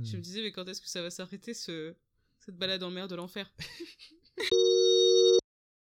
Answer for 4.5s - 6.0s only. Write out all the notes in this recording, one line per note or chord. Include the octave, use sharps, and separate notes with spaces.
F#4 A#4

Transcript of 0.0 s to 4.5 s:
Je me disais mais quand est-ce que ça va s'arrêter ce cette balade en mer de l'enfer?